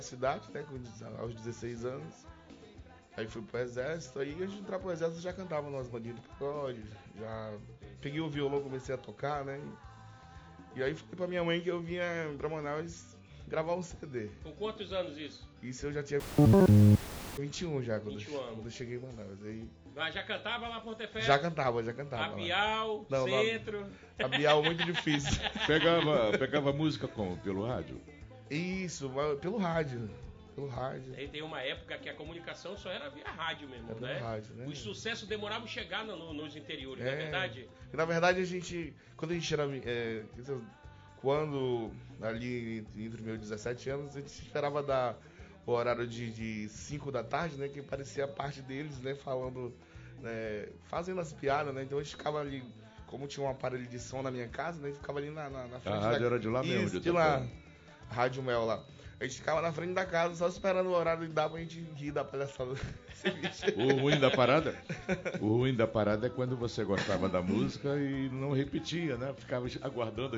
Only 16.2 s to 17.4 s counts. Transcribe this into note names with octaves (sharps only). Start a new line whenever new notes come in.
D3
A2
G3
F#3
G#2